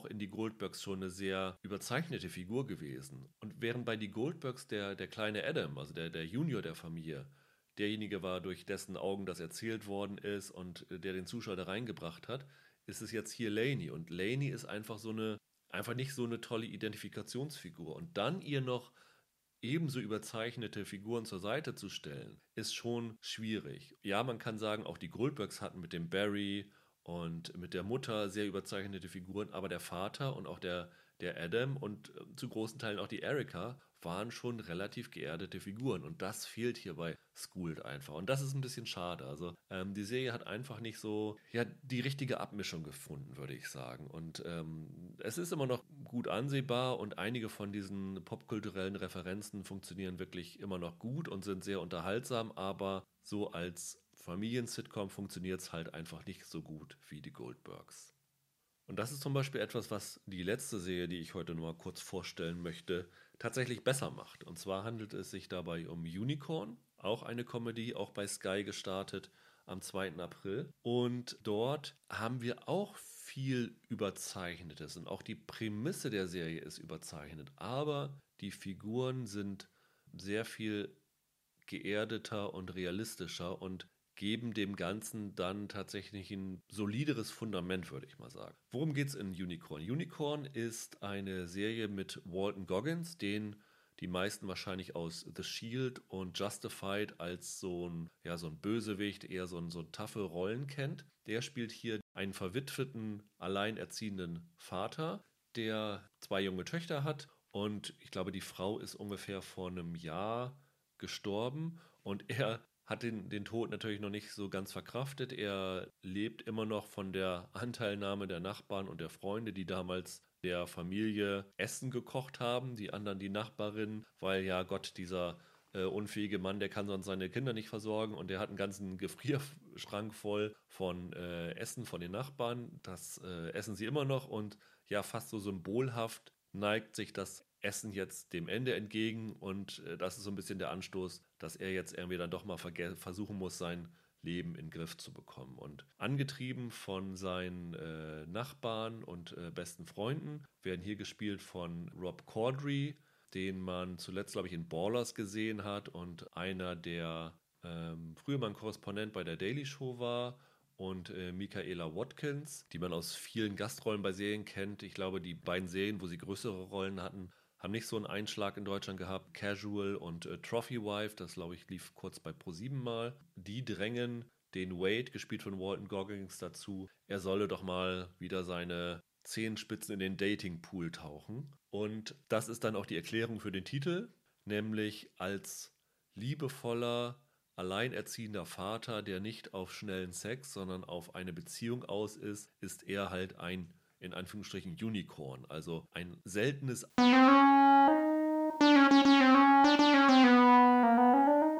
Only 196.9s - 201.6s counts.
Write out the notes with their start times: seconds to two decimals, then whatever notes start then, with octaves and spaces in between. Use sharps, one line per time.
196.98 B3
197.13 C4
197.28 C#4
197.88 D#4
198.61 D4
198.76 C#4
198.91 C#4
199.05 C#4
199.21 C4
199.35 C#4
199.64 D4
199.79 D4
199.94 C#4
200.09 C4
200.24 B3
200.83 A#3
200.97 B3
201.13 C#4
201.27 D4
201.42 D#4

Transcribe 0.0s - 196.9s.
in die Goldbergs schon eine sehr überzeichnete Figur gewesen. Und während bei die Goldbergs der, der kleine Adam, also der, der Junior der Familie, derjenige war, durch dessen Augen das erzählt worden ist und der den Zuschauer da reingebracht hat, ist es jetzt hier Laney. Und Laney ist einfach so eine, einfach nicht so eine tolle Identifikationsfigur. Und dann ihr noch ebenso überzeichnete Figuren zur Seite zu stellen, ist schon schwierig. Ja, man kann sagen, auch die Goldbergs hatten mit dem Barry und mit der Mutter sehr überzeichnete Figuren, aber der Vater und auch der, der Adam und äh, zu großen Teilen auch die Erika waren schon relativ geerdete Figuren. Und das fehlt hier bei Schooled einfach. Und das ist ein bisschen schade. Also ähm, die Serie hat einfach nicht so ja, die richtige Abmischung gefunden, würde ich sagen. Und ähm, es ist immer noch gut ansehbar und einige von diesen popkulturellen Referenzen funktionieren wirklich immer noch gut und sind sehr unterhaltsam, aber so als Familien-Sitcom funktioniert es halt einfach nicht so gut wie die Goldbergs. Und das ist zum Beispiel etwas, was die letzte Serie, die ich heute nur mal kurz vorstellen möchte, tatsächlich besser macht. Und zwar handelt es sich dabei um Unicorn, auch eine Comedy, auch bei Sky gestartet am 2. April. Und dort haben wir auch viel Überzeichnetes und auch die Prämisse der Serie ist überzeichnet. Aber die Figuren sind sehr viel geerdeter und realistischer und geben dem Ganzen dann tatsächlich ein solideres Fundament, würde ich mal sagen. Worum geht es in Unicorn? Unicorn ist eine Serie mit Walton Goggins, den die meisten wahrscheinlich aus The Shield und Justified als so ein, ja, so ein Bösewicht, eher so ein, so ein taffe Rollen kennt. Der spielt hier einen verwitweten, alleinerziehenden Vater, der zwei junge Töchter hat und ich glaube, die Frau ist ungefähr vor einem Jahr gestorben und er hat den, den Tod natürlich noch nicht so ganz verkraftet. Er lebt immer noch von der Anteilnahme der Nachbarn und der Freunde, die damals der Familie Essen gekocht haben, die anderen die Nachbarin, weil ja Gott dieser äh, unfähige Mann, der kann sonst seine Kinder nicht versorgen und der hat einen ganzen Gefrierschrank voll von äh, Essen von den Nachbarn. Das äh, essen sie immer noch und ja, fast so symbolhaft neigt sich das Essen jetzt dem Ende entgegen und äh, das ist so ein bisschen der Anstoß, dass er jetzt irgendwie dann doch mal versuchen muss, sein Leben in den Griff zu bekommen. Und angetrieben von seinen äh, Nachbarn und äh, besten Freunden werden hier gespielt von Rob Corddry, den man zuletzt, glaube ich, in Ballers gesehen hat und einer, der ähm, früher mal ein Korrespondent bei der Daily Show war und äh, Michaela Watkins, die man aus vielen Gastrollen bei Serien kennt. Ich glaube, die beiden Serien, wo sie größere Rollen hatten, haben nicht so einen Einschlag in Deutschland gehabt. Casual und äh, Trophy Wife, das glaube ich lief kurz bei Pro7 mal. Die drängen den Wade, gespielt von Walton Goggins, dazu, er solle doch mal wieder seine Zehenspitzen in den Datingpool tauchen. Und das ist dann auch die Erklärung für den Titel, nämlich als liebevoller, alleinerziehender Vater, der nicht auf schnellen Sex, sondern auf eine Beziehung aus ist, ist er halt ein in Anführungsstrichen Unicorn, also ein seltenes